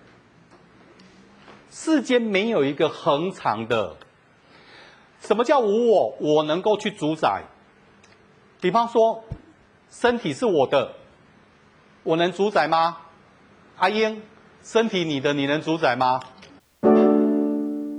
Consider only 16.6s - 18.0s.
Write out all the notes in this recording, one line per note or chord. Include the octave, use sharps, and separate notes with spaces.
A3 D4 F#4 A4 D5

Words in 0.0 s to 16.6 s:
世间没有一个恒长的。什么叫无我？我能够去主宰。比方说，身体是我的，我能主宰吗？阿英，身体你的，你能主宰吗？